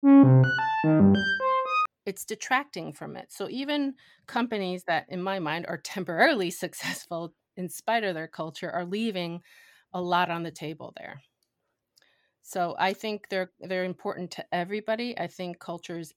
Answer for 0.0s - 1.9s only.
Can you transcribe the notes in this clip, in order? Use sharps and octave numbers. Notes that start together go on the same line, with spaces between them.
C#4
C3
F#6
A5
D#3
G2
G6
C5
D#6